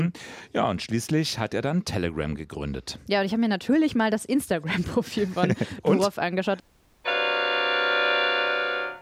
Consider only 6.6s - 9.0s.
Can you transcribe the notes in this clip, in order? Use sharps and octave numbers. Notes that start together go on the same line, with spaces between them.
C3 F#3 D4 B4 D5 F5